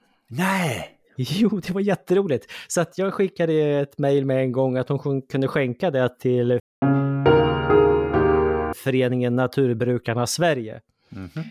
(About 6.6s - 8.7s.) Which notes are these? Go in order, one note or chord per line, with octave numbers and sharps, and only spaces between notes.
C#3
D#2 A#4
D#2 G#4
D#2 G4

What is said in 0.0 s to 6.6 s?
Nej! Jo, det var jätteroligt. Så att jag skickade ett mejl med en gång att hon kunde skänka det till